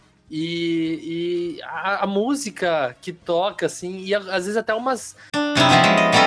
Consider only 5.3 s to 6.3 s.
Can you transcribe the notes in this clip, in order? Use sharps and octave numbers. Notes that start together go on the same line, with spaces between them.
D4
F#2 C3 D#4 E4
F3 F#3 B3 E4 F4
G#3
D#5
G3 A#3 B3 C#4 A4 D#5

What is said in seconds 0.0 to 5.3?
E, e a, a música que toca, assim, e a- às vezes até umas.